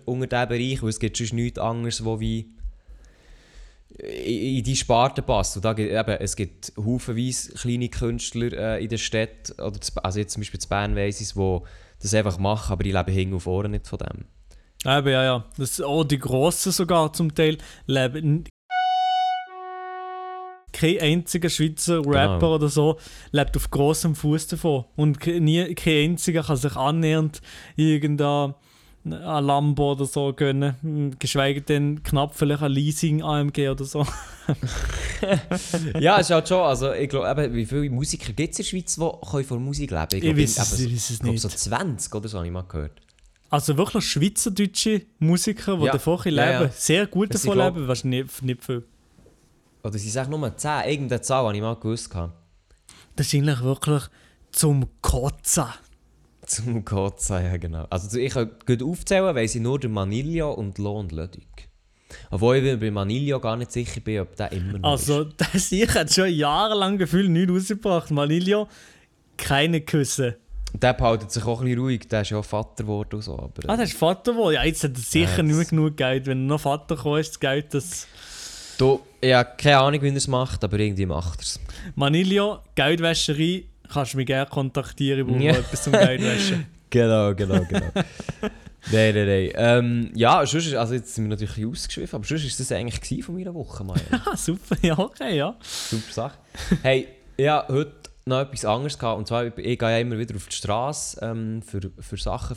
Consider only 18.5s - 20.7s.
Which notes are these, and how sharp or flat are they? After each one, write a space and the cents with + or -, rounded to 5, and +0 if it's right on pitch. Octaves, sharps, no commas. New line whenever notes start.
F#5 +0
F#4 +0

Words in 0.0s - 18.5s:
unter diesen Bereich, weil es gibt sonst nichts anderes, wo wie in in die Sparte passt. Und da gibt, eben, es gibt haufenweise kleine Künstler äh, in der Stadt, oder also jetzt zum Beispiel zu Bern weiss ich es, die das einfach machen, aber die leben hinten auf Ohren nicht von dem. Eben, ja, ja. Das, auch die Grossen sogar zum Teil leben.